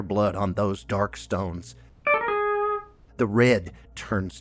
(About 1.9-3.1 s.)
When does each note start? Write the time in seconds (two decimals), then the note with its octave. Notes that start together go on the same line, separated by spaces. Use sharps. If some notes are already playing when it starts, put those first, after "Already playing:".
2.07 D5
2.14 A4
2.21 A#4
2.28 G#4